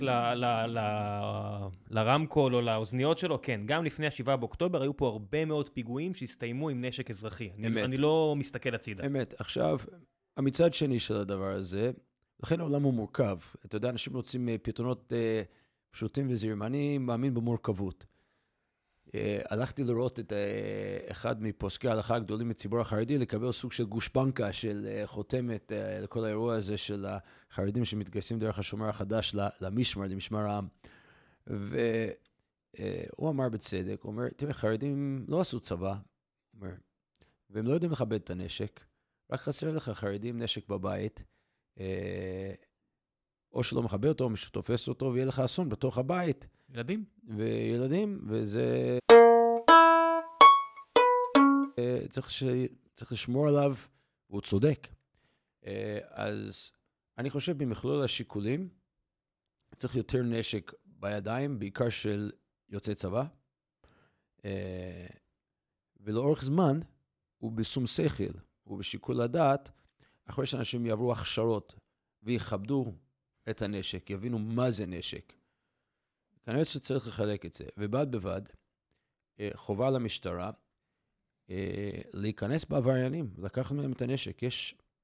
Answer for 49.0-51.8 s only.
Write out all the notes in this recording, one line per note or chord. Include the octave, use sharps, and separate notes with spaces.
A#3
E4
C#6
B4
C#4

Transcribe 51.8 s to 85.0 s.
צריך, ש... צריך לשמור עליו, והוא צודק. אה, אז אני חושב במכלול השיקולים, צריך יותר נשק בידיים, בעיקר של יוצאי צבא, אה, ולאורך זמן, ובשום שכל, ובשיקול הדעת, אחרי שאנשים יעברו הכשרות ויכבדו את הנשק, יבינו מה זה נשק. כנראה שצריך לחלק את זה. ובד בבד, אה, חובה למשטרה אה, להיכנס בעבריינים, לקחת מהם את הנשק. יש